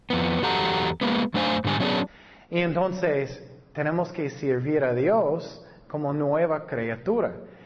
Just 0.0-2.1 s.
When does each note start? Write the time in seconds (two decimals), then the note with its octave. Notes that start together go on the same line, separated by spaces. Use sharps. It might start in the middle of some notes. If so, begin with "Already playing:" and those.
0.10 F2 B3
0.42 E2 F#3 G4 A4 F#5 A#5
1.01 G#3 A#3 B3
1.34 F#2 A3 D4 C5 F5 G#5
1.64 G#2 D3 G3 G#5
1.80 F#3 B3 C#4 D4 G#4